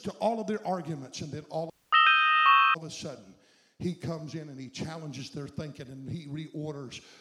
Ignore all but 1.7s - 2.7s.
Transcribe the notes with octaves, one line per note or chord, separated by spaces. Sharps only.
D#6 E6 A#6 E7 G7
G6 D#7 G7
C#6 E7